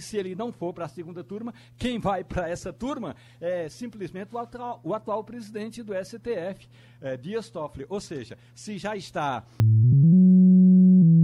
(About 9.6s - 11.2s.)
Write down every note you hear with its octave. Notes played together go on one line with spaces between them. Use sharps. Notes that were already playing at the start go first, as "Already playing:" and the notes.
Already playing: A2
B2
C#3
E3
F#3
E3